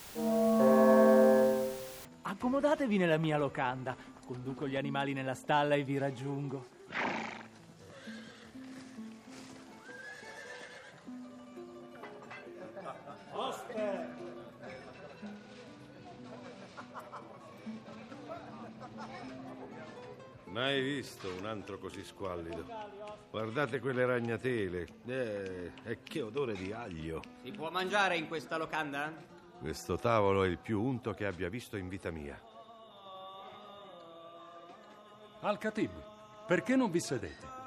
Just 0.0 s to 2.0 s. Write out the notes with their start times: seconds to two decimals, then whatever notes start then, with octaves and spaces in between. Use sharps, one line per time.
0.16 D#3 A3
0.60 C3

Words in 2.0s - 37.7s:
Accomodatevi nella mia locanda. Conduco gli animali nella stalla e vi raggiungo. Visto un antro così squallido. Guardate quelle ragnatele. Eh, e che odore di aglio. Si può mangiare in questa locanda? Questo tavolo è il più unto che abbia visto in vita mia. Al-Khatib, perché non vi sedete?